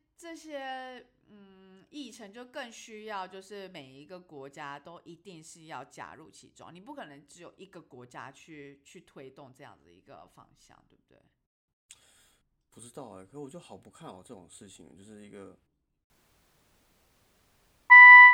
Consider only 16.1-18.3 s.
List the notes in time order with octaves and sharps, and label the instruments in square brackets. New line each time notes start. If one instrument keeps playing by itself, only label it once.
[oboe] B5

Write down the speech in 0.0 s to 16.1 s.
这些嗯议程就更需要，就是每一个国家都一定是要加入其中，你不可能只有一个国家去去推动这样子一个方向，对不对？不知道哎，可我就好不看好这种事情，就是一个